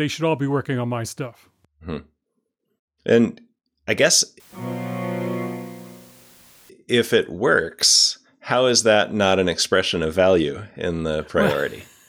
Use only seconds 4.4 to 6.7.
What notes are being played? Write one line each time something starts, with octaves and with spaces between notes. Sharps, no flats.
B2 F3 F#3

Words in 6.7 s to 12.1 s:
if it works, how is that not an expression of value in the priority?